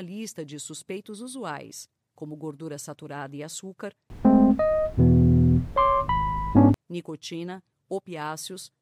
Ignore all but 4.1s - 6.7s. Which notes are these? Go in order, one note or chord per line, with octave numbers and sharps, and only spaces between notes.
G#3 A3 C4
D#5
E2 B2 E3 B3
C#5 C6 D6
G#1 B5
G#2 B3 C#4 D4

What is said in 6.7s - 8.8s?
nicotina, opiáceos,